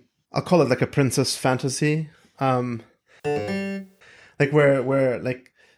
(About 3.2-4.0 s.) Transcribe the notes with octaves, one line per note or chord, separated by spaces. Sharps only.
D3
G#2
G3